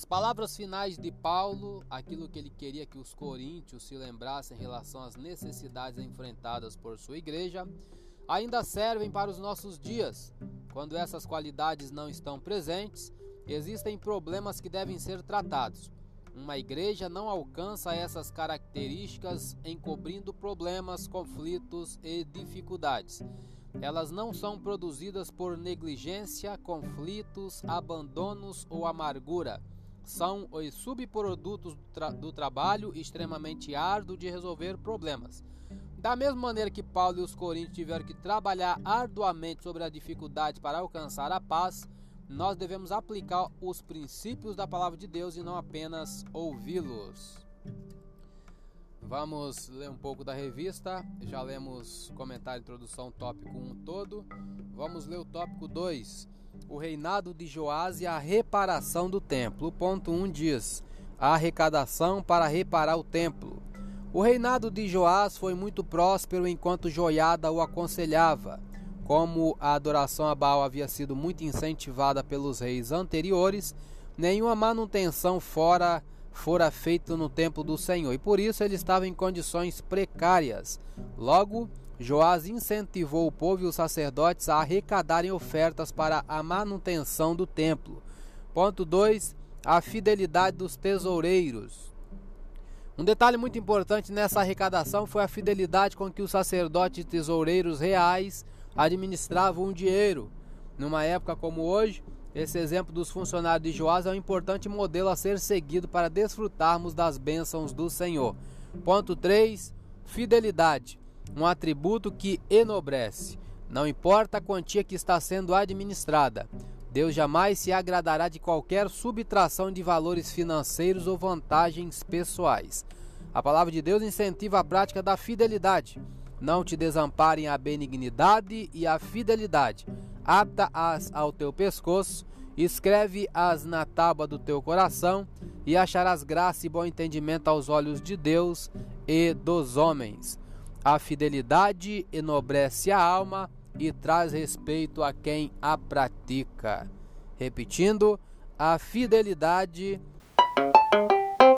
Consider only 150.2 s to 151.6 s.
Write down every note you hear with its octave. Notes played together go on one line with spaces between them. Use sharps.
B5
C#3
A5
G#3
G4
C4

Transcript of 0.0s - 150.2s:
palavras finais de Paulo, aquilo que ele queria que os coríntios se lembrassem em relação às necessidades enfrentadas por sua igreja, ainda servem para os nossos dias. Quando essas qualidades não estão presentes, existem problemas que devem ser tratados. Uma igreja não alcança essas características encobrindo problemas, conflitos e dificuldades. Elas não são produzidas por negligência, conflitos, abandonos ou amargura. São os subprodutos do, tra do trabalho extremamente árduo de resolver problemas. Da mesma maneira que Paulo e os coríntios tiveram que trabalhar arduamente sobre a dificuldade para alcançar a paz, nós devemos aplicar os princípios da palavra de Deus e não apenas ouvi-los. Vamos ler um pouco da revista. Já lemos comentário, introdução, tópico 1 todo. Vamos ler o tópico 2. O reinado de Joás e a reparação do templo. O ponto 1 diz: a arrecadação para reparar o templo. O reinado de Joás foi muito próspero enquanto Joiada o aconselhava. Como a adoração a Baal havia sido muito incentivada pelos reis anteriores, nenhuma manutenção fora fora feita no templo do Senhor, e por isso ele estava em condições precárias. Logo, Joás incentivou o povo e os sacerdotes a arrecadarem ofertas para a manutenção do templo. Ponto 2. A fidelidade dos tesoureiros. Um detalhe muito importante nessa arrecadação foi a fidelidade com que os sacerdotes e tesoureiros reais administravam o dinheiro. Numa época como hoje, esse exemplo dos funcionários de Joás é um importante modelo a ser seguido para desfrutarmos das bênçãos do Senhor. Ponto 3. Fidelidade, um atributo que enobrece. Não importa a quantia que está sendo administrada, Deus jamais se agradará de qualquer subtração de valores financeiros ou vantagens pessoais. A palavra de Deus incentiva a prática da fidelidade. Não te desamparem a benignidade e a fidelidade. Ata-as ao teu pescoço, escreve-as na tábua do teu coração, e acharás graça e bom entendimento aos olhos de Deus e dos homens. A fidelidade enobrece a alma e traz respeito a quem a pratica. Repetindo, a fidelidade